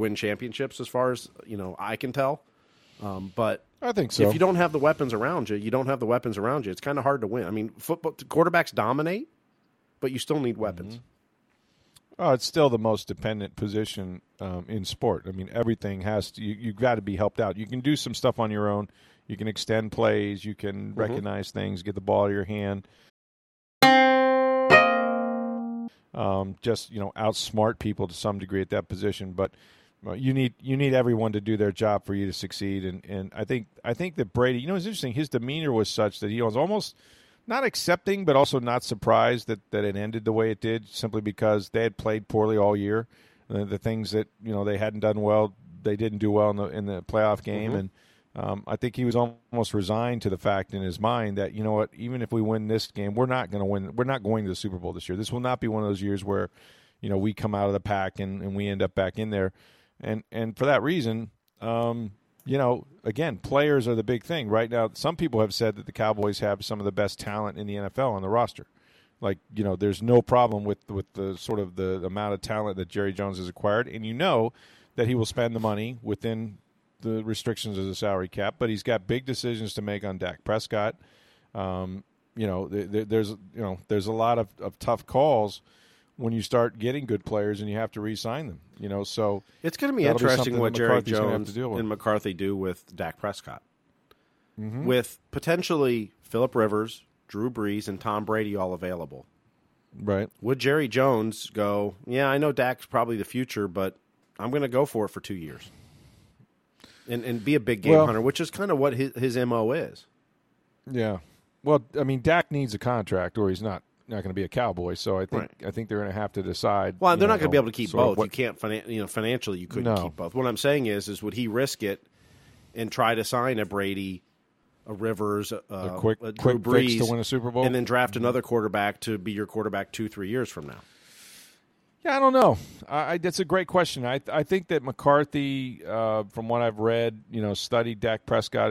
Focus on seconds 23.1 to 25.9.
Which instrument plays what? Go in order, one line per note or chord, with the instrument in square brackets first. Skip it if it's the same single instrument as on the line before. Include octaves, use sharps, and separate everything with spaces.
[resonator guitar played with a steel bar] C4
[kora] A#3 A#4 D#5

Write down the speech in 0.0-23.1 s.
win championships as far as you know I can tell. Um, but I think so. If you don't have the weapons around you, you don't have the weapons around you. It's kind of hard to win. I mean, football quarterbacks dominate, but you still need weapons. Mm-hmm. Oh, it's still the most dependent position um, in sport. I mean, everything has to. You, have got to be helped out. You can do some stuff on your own. You can extend plays. You can mm-hmm. recognize things, get the ball out of your hand.